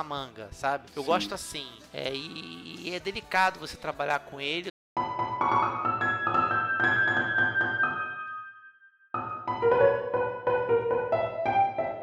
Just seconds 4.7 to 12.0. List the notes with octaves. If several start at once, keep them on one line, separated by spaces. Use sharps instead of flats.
B5
B5
C#6
C#6
D#6
E6
G#6
D#6
E6
G6
G6
G#6
G#6
G6
G6
G6
D#6
D#6
B5
A#4
B4
C#5
B4
B4
A#4
B4
E5
G5
E5